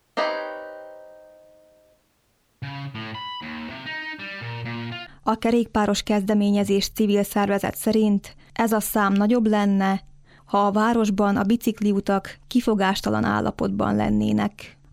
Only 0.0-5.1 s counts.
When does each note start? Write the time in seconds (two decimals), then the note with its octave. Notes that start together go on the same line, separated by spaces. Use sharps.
0.17 C4 D#4 G4 B4 C#5
2.62 C#3
2.95 A2
3.15 B5
3.42 D#2
3.69 C3
3.86 D#4
4.19 G3
4.41 A#2
4.65 A#2
4.92 F4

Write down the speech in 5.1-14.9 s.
A kerékpáros kezdeményezés civil szervezet szerint ez a szám nagyobb lenne, ha a városban a bicikliutak kifogástalan állapotban lennének.